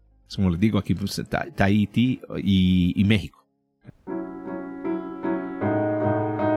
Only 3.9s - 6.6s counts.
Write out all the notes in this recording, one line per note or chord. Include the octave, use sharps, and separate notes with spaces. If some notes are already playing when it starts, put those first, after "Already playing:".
F#3 C#4 E4
F#3 C#4 E4
F#3 C#4 E4
F#3 C#4 E4
A2 G#3 D#4 F#4
A2 G#3 D#4 F#4
A2 G#3 D#4 F#4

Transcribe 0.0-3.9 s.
Como les digo, aquí pues, Ta- Tahití y, México.